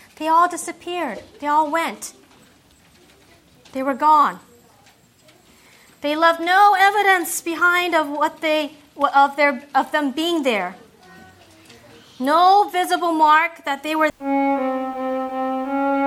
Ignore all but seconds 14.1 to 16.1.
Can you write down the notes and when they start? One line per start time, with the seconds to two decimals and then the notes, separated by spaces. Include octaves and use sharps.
14.23 C#4
14.59 C4
14.95 C4
15.31 C4
15.68 C#4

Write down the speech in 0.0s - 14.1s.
They all disappeared. They all went. They were gone. They left no evidence behind of what they of their of them being there. No visible mark that they were